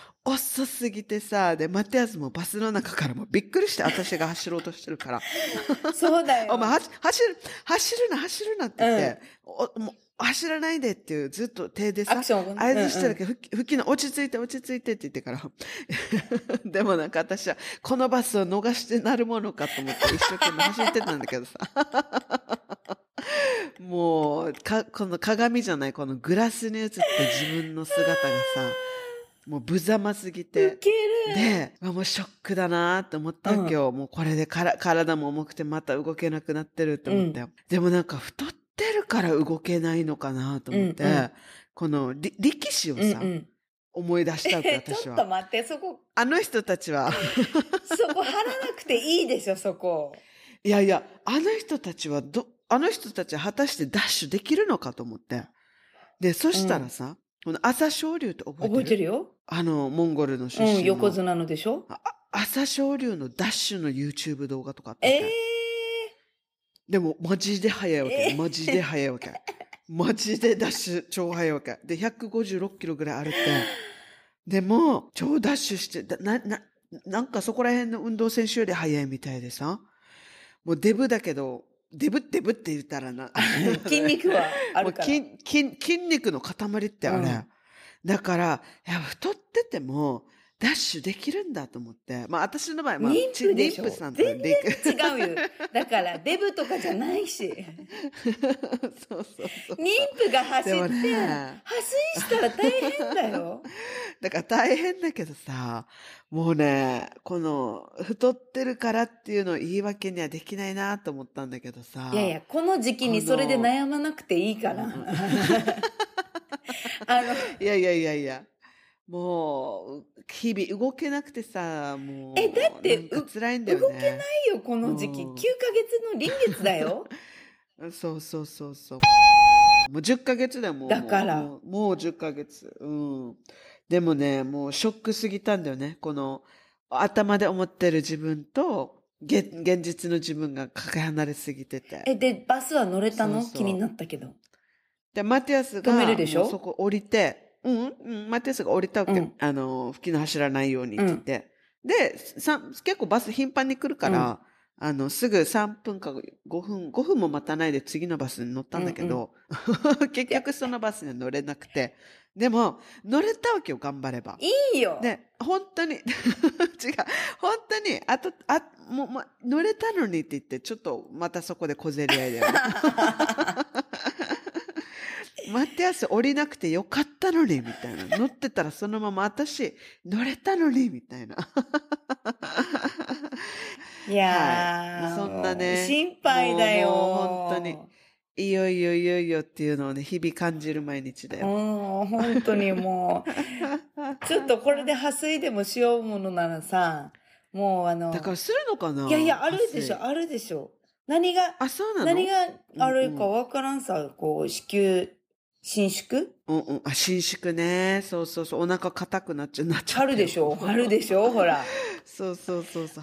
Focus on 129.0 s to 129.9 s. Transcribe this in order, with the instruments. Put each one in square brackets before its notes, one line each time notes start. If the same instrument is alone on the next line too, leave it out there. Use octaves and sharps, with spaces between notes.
[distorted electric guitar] G#5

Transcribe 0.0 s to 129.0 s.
遅すぎてさ、で、マテアスもバスの中からもうびっくりして私が走ろうとしてるから。そうだよ。お前、は走る、走るな、走るなって言って、おもう走らないでっていう、ずっと手でさ、合図してるけど、ふき吹きの落ち着いて、落ち着いてって言ってから。でもなんか私は、このバスを逃してなるものかと思って一生懸命走ってたんだけどさ。もう、か、この鏡じゃない、このグラスに映った自分の姿がさ、もう無様すぎて。で、あもうショックだなって思ったわけよ。もうこれでから体も重くてまた動けなくなってるって思ったよ。でもなんか太っってるから動けないのかなと思って、うんうんこのり力士をうんさ、うん。思い出したわけ、え、ち私ょっとは。待って、そこ、あの人たちは、そこ貼らなくていいでしょ、そこ。いやいや、あの人たちはど、あの人たちは果たしてダッシュできるのかと思って。で、そしたらさ、この朝青龍って覚えてる？覚えてるよ。あの、モンゴルの出身の。うん、横綱のでしょ？あ 朝青龍のダッシュの YouTube 動画とかあったわけええ でも、マジで速いわけ。えーマジで速いわけ。マジでダッシュ超速いわけ。で、156キロぐらいあるって。でも、超ダッシュして、だな、な、なんかそこら辺の運動選手より速いみたいでさ。もうデブだけど、デブデブって言ったらな。ー。筋肉はあるから。筋、筋、筋肉の塊ってあれ。うんだから、いや、太ってても、ダッシュできるんだと思って。まあ、私の場合、まあ、妊婦でしょ？妊婦さんと全で違うよ。だから、デブとかじゃないし。そうそうそう。妊婦が走って、ね発信したら大変だよ。だから大変だけどさ、もうね、この、太ってるからっていうのを言い訳にはできないなと思ったんだけどさ。いやいや、この時期にそれで悩まなくていいから。あの、いやいやいやいや。もう、日々動けなくてさ、もう。えだって辛いんだよね。動けないよ、この時期。うん9ヶ月の臨月だよ。そうそうそうそう。